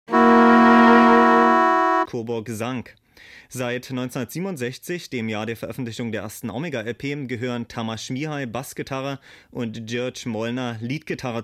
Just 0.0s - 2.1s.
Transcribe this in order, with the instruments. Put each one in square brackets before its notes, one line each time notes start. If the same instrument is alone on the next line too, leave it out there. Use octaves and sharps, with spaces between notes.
[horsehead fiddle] A#3 A#4 [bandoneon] E4 F#4